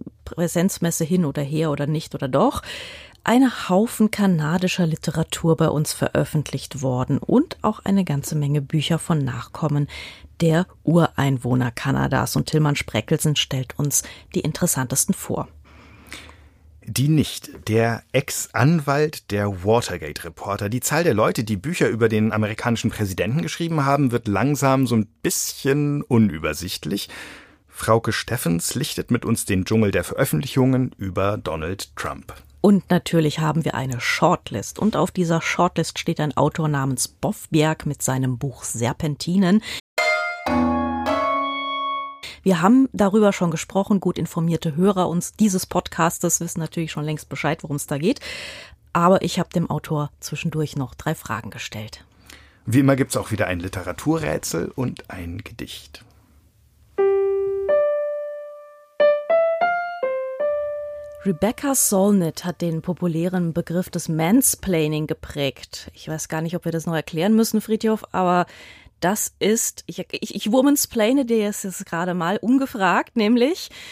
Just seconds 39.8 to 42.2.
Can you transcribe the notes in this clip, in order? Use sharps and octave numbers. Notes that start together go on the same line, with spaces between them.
D#5 F5
E2 C#4 D4 G#5
C#4 D4 D#5 E5 C#6